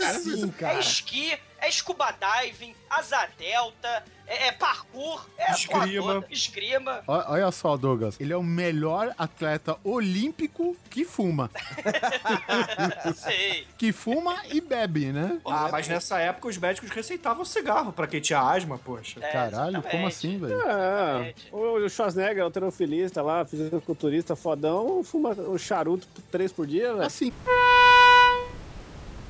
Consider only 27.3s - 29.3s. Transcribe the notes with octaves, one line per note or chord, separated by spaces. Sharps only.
B4